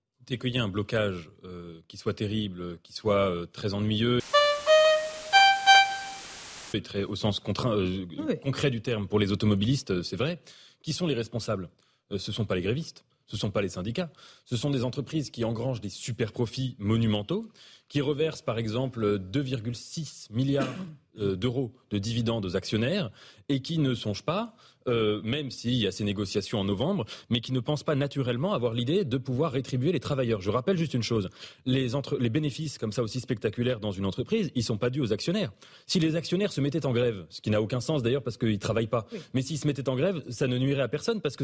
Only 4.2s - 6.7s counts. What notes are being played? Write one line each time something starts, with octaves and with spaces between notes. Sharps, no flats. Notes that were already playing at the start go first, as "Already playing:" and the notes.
D5
D#5
G5
G5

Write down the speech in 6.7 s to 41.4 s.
et très au sens euh, concret du terme pour les automobilistes, c'est vrai. Qui sont les responsables? Ce ne sont pas les grévistes, ce ne sont pas les syndicats, ce sont des entreprises qui engrangent des super profits monumentaux, qui reversent par exemple 2,6 milliards d'euros de dividendes aux actionnaires et qui ne songent pas euh, même s'il y a ces négociations en novembre, mais qui ne pensent pas naturellement avoir l'idée de pouvoir rétribuer les travailleurs. Je rappelle juste une chose les, entre, les bénéfices comme ça aussi spectaculaires dans une entreprise, ils sont pas dus aux actionnaires. Si les actionnaires se mettaient en grève, ce qui n'a aucun sens d'ailleurs parce qu'ils travaillent pas, mais s'ils se mettaient en grève, ça ne nuirait à personne parce que